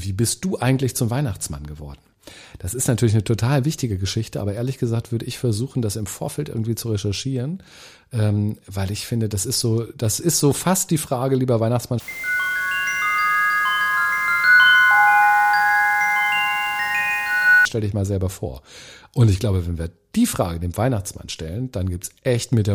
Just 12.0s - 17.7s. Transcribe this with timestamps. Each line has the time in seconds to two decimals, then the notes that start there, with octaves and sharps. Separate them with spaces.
12.08 C7
12.24 F#6
12.40 C#6
12.56 G#6
12.71 F7
12.87 C7
13.02 D#6
13.18 G#6
13.34 G#6
13.50 G#6
13.65 C6
13.81 G#6
13.97 F6
14.12 C7
14.28 F6
14.44 F#6
14.60 C6
14.75 C7
14.91 G#5
15.07 G#5
15.22 A#6
15.38 A#5
15.53 G#6
15.69 C7
15.85 C7
16.01 C7
16.16 C6
16.32 F7
16.47 C#7
16.63 F7
16.79 A#6
16.95 D#7
17.11 D#7
17.26 F#6
17.42 F#6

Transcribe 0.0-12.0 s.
Wie bist du eigentlich zum Weihnachtsmann geworden? Das ist natürlich eine total wichtige Geschichte, aber ehrlich gesagt würde ich versuchen, das im Vorfeld irgendwie zu recherchieren, ähm, weil ich finde, das ist so, das ist so fast die Frage, lieber Weihnachtsmann,